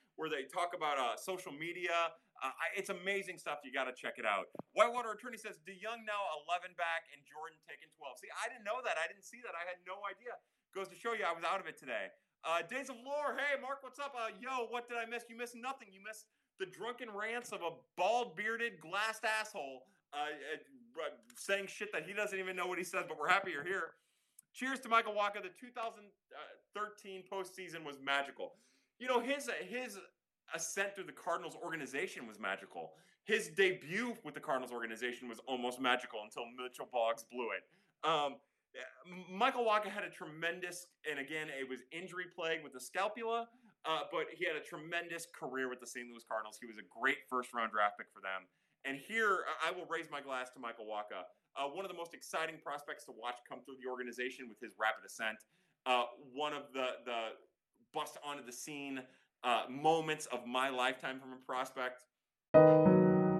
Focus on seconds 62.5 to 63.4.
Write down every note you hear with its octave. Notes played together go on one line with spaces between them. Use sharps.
D#3 B4 D#5
F#3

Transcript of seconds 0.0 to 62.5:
where they talk about uh, social media. Uh, it's amazing stuff. You got to check it out. Whitewater Attorney says DeJong now 11 back and Jordan taking 12. See, I didn't know that. I didn't see that. I had no idea. Goes to show you I was out of it today. Uh, Days of Lore. Hey, Mark, what's up? Uh, yo, what did I miss? You missed nothing. You missed the drunken rants of a bald bearded, glassed asshole uh, saying shit that he doesn't even know what he says, but we're happy you're here. Cheers to Michael Wacha. The 2013 postseason was magical. You know, his his ascent through the Cardinals organization was magical. His debut with the Cardinals organization was almost magical until Mitchell Boggs blew it. Um, Michael Wacha had a tremendous, and again, it was injury plague with the scapula, uh, but he had a tremendous career with the St. Louis Cardinals. He was a great first round draft pick for them. And here, I will raise my glass to Michael Wacha, uh, one of the most exciting prospects to watch come through the organization with his rapid ascent. Uh, one of the the bust onto the scene uh, moments of my lifetime from a prospect.